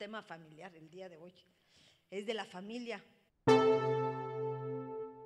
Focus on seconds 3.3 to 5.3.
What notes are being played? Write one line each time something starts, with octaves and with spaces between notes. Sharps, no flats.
C3 A4